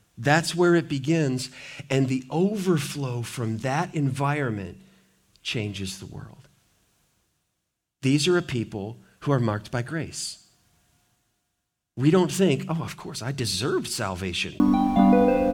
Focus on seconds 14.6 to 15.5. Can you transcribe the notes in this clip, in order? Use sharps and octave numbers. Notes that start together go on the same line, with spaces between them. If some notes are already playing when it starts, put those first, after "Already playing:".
Already playing: G3 B3 D4 C#6
G5
G3 B3 D4 F5
B4
C5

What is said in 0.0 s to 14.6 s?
That's where it begins, and the overflow from that environment changes the world. These are a people who are marked by grace. We don't think, oh, of course, I deserve salvation.